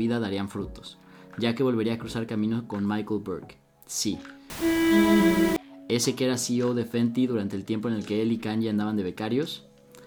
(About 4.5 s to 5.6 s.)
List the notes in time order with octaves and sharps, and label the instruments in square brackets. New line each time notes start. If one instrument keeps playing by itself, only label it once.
[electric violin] E4
[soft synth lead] G#3
G#3
F#3